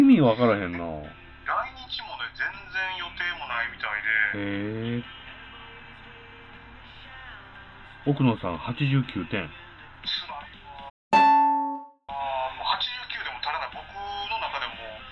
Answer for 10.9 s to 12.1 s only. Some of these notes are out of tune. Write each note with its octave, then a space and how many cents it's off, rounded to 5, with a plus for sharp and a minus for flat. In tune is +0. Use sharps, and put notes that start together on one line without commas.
C#4 +0 A5 +0